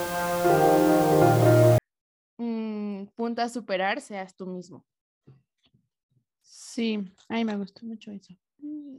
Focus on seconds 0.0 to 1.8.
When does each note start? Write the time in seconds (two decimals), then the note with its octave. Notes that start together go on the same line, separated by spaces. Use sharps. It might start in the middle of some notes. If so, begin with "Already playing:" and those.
Already playing: F3 C5
0.14 F3
0.44 F4
0.49 D#3 G4
0.85 D#3
1.12 G4
1.21 A#2 F4
1.42 D#4
1.46 F4
1.58 A#2